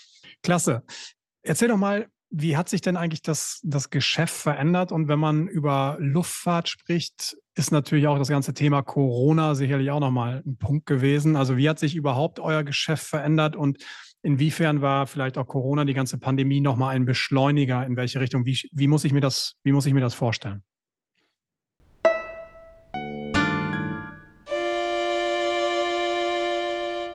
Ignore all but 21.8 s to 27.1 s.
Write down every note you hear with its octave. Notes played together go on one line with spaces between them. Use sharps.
E5
D2 F#5
G2 D#3 D4 F4 D6 F6 F#6
A2 G#6
F4 D5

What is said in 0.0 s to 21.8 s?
Klasse. Erzähl doch mal, wie hat sich denn eigentlich das, das Geschäft verändert? Und wenn man über Luftfahrt spricht, ist natürlich auch das ganze Thema Corona sicherlich auch nochmal ein Punkt gewesen. Also wie hat sich überhaupt euer Geschäft verändert und Inwiefern war vielleicht auch Corona, die ganze Pandemie, nochmal ein Beschleuniger? In welche Richtung? Wie, wie, muss ich mir das, wie muss ich mir das vorstellen?